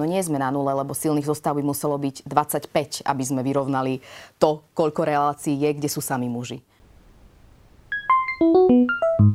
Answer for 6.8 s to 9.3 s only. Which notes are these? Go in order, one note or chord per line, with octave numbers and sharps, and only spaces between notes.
G#6
C6
C7
E4
F#4
B3
F6
E5
G#2